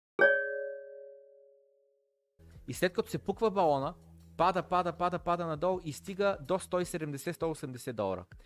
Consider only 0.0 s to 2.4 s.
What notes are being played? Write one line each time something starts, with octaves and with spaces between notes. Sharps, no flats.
G#4 C#5 D5